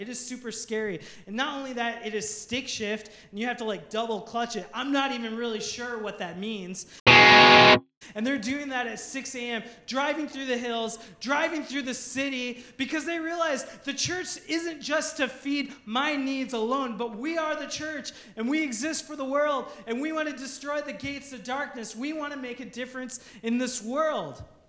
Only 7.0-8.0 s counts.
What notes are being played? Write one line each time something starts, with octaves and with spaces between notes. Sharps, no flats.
B2 G#3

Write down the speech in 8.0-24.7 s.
And they're doing that at 6 a.m., driving through the hills, driving through the city, because they realize the church isn't just to feed my needs alone, but we are the church and we exist for the world and we want to destroy the gates of darkness. We want to make a difference in this world.